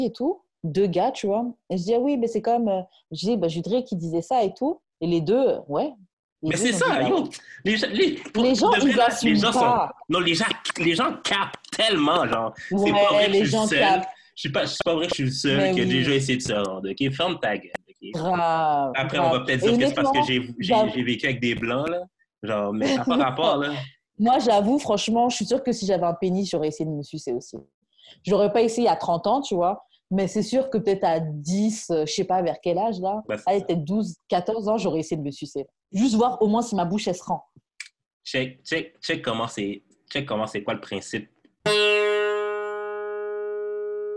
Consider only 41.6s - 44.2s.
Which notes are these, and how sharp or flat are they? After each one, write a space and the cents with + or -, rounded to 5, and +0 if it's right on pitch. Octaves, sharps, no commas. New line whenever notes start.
G#3 +5